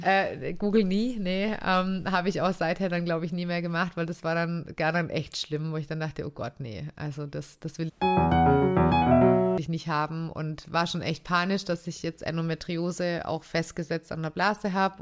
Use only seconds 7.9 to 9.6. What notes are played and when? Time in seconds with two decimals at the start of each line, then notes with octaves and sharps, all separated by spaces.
8.01 F#3 G#5
8.17 E2
8.31 E2 F#5
8.46 C#3
8.62 F#3
8.77 E2
8.92 E2 G#5
9.02 F#5
9.06 B2 E5
9.21 F#3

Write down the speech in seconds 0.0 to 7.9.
Äh, Google nie, nee. Ähm, Habe ich auch seither dann, glaube ich, nie mehr gemacht, weil das war dann gar dann echt schlimm, wo ich dann dachte, oh Gott, nee, also das, das will